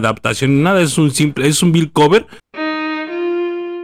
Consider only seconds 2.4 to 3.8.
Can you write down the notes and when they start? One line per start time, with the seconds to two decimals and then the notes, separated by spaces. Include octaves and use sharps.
2.55 D#4
3.10 F4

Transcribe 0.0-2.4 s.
adaptación ni nada, es un simple, es un bill cover.